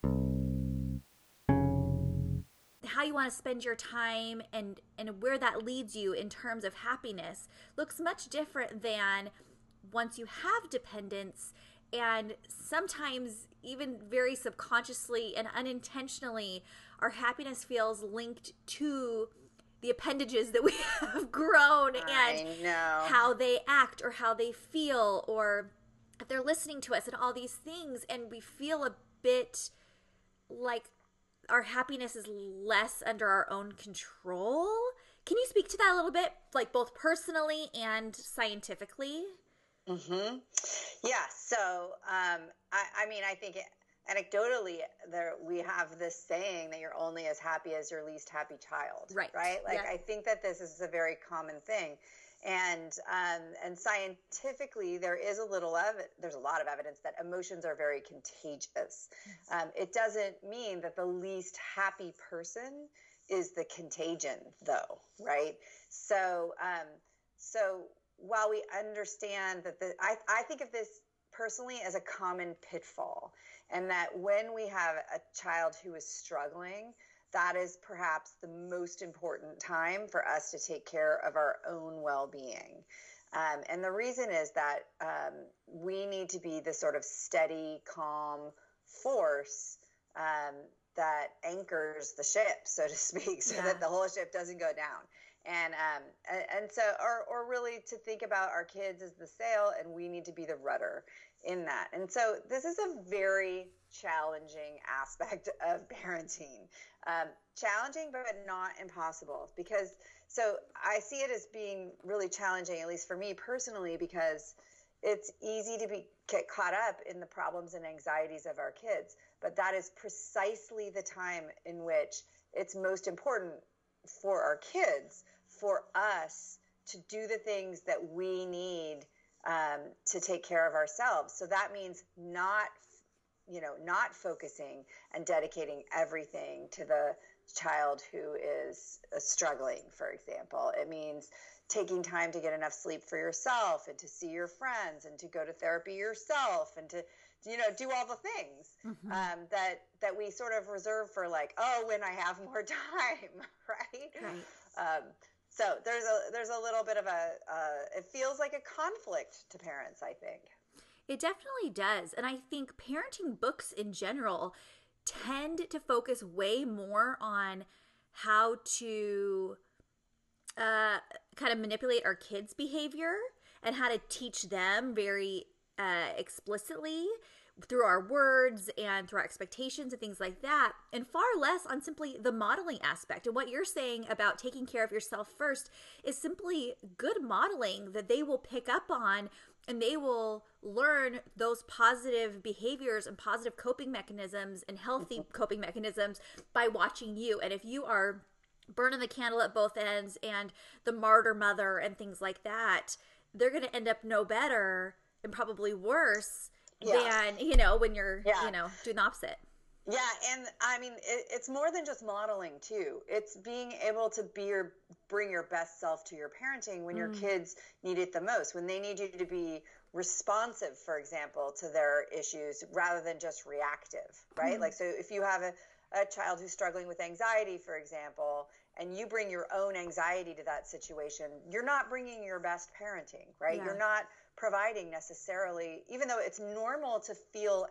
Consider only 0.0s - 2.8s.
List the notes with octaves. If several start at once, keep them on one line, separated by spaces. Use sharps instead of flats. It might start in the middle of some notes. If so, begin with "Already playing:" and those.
C2
F1 C#3 C#4